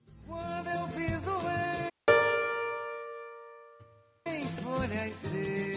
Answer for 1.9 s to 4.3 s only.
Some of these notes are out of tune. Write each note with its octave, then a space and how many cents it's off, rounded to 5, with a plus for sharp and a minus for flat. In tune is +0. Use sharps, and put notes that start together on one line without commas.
A#4 +0 D5 +0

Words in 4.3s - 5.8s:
folhas